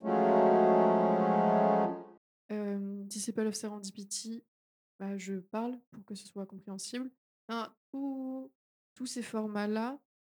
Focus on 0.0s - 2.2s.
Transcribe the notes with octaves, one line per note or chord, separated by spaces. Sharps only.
F3 F#3 G#3 A3 C#4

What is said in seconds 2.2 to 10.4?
Disciple of Serendipity, bah, je parle pour que ce soit compréhensible. Tous ces formats-là,